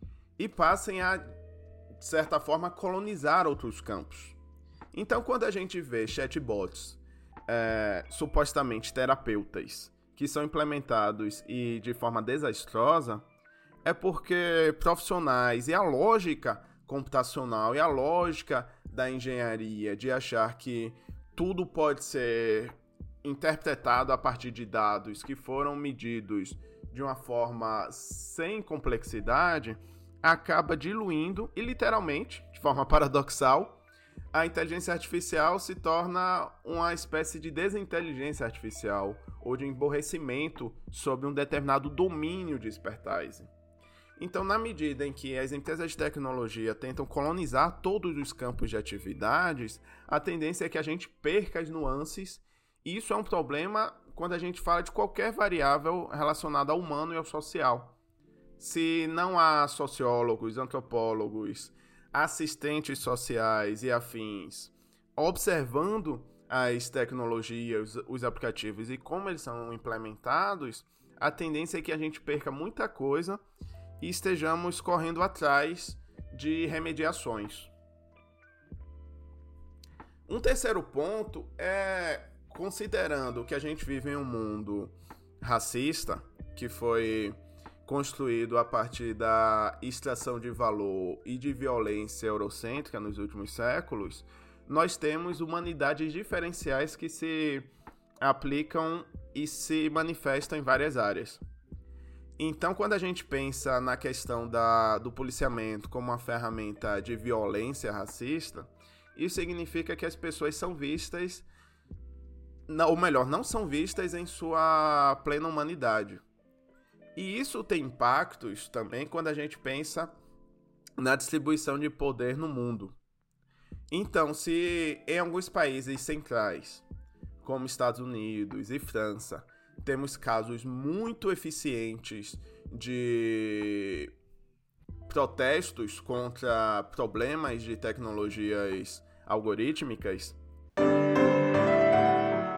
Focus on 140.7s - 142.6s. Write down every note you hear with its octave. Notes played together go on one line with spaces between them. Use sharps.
G2 D3 G3 D5
G2 D3 G3 C5
A2 G3 D5
E5
E5
A2 G3 F#5
F#3